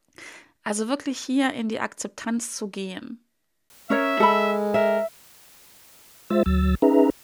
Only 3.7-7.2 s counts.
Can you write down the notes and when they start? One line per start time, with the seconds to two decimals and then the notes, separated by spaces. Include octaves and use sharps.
3.90 C#4 A#4 C#5 E5
4.20 G#3 A4 B5
4.74 A#4 E5
6.30 G#3 F4 C5 E5 E6 A6
6.46 D2 F#3 E6 A6
6.82 C#4 D#4 G#4 B4 E5 A#5